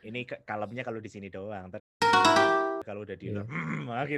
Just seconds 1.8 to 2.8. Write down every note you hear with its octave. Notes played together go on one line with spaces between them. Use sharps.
A#4
F#4
E4
G4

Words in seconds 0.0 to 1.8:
ini kalemnya kalau di sini doang. Ntar